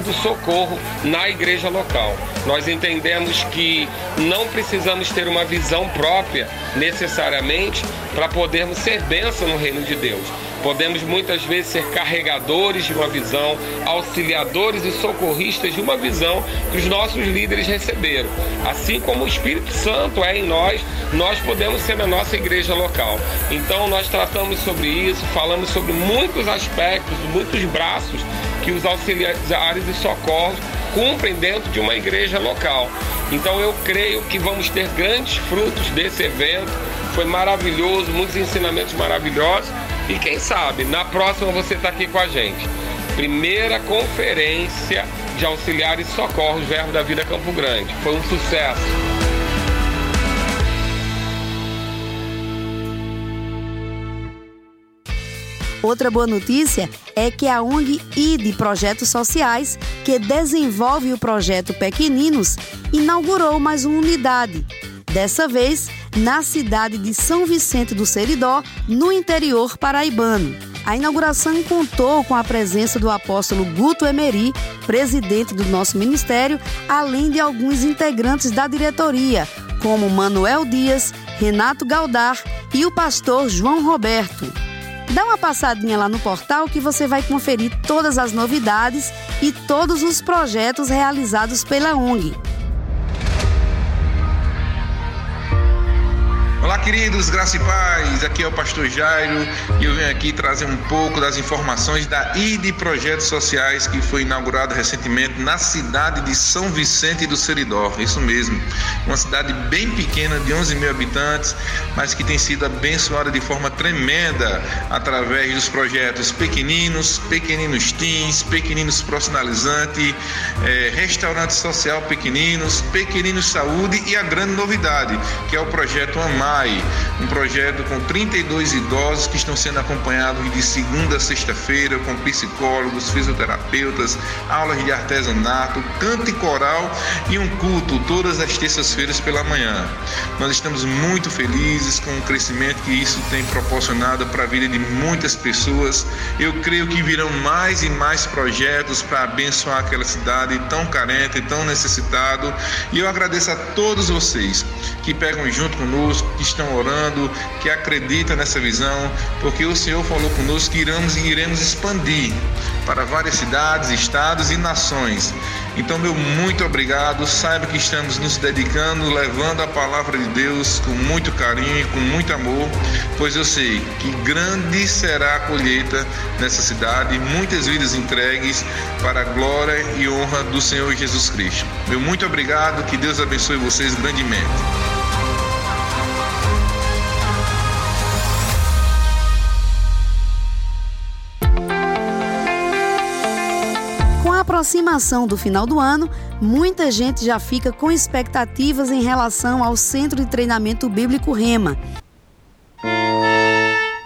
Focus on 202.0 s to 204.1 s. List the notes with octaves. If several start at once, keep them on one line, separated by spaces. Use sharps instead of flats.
A2 F4 A#5
A4